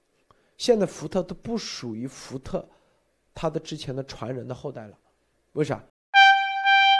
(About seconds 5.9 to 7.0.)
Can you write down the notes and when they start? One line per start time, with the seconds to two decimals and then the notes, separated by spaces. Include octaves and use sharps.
6.15 G5
6.65 G5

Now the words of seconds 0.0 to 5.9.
现在福特都不属于福特，他的之前的传人的后代了，为啥？